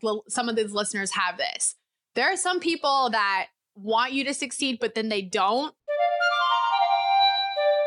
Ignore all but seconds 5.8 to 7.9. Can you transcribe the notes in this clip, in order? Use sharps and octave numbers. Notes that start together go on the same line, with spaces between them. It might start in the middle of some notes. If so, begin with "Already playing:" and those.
D5
F5
F6
D6
C6
A#5
A#5
G5
F5
G5
D5